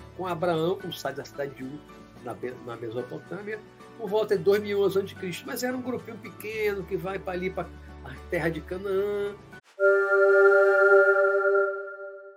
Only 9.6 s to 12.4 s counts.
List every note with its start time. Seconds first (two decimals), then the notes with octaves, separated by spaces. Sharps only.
9.80 G4 D5 F6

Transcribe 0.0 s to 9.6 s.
com Abraão, como sai da cidade de Ur, na, na Mesopotâmia, por volta de 2 mil anos antes de Cristo. Mas era um grupinho pequeno que vai para ali, para a terra de Canaã.